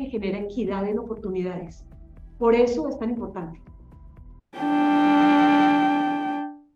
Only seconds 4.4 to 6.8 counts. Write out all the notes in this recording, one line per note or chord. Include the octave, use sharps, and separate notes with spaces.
D4 G5